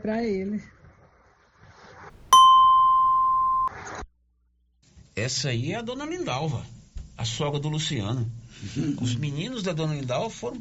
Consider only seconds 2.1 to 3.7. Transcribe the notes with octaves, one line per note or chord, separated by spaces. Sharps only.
C6